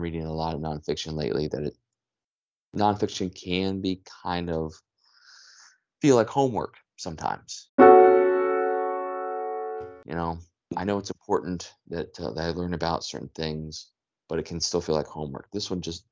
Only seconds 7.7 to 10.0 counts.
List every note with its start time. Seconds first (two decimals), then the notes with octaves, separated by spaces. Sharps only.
7.78 C#4 F#4 A4 F#5